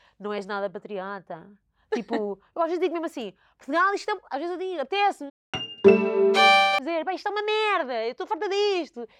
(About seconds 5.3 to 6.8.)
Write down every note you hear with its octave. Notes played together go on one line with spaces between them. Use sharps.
F7
G3 A3 E7
D5 G5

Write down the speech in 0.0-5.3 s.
não és nada patriota. Tipo, eu às vezes digo mesmo assim, Portugal, isto é, às vezes eu digo, apetece-me